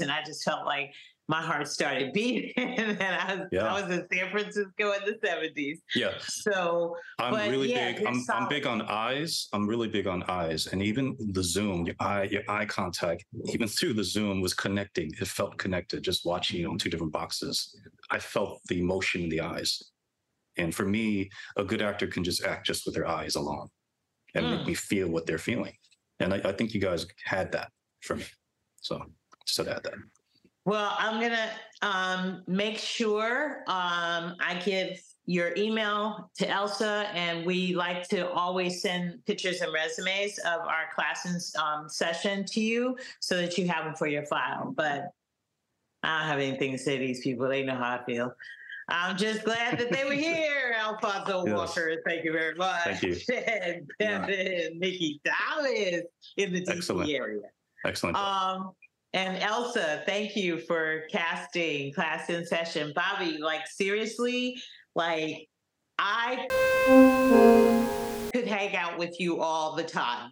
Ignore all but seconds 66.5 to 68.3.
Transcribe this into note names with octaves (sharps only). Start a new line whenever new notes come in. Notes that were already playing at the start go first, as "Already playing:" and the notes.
Already playing: C5
C4
A#3 G#4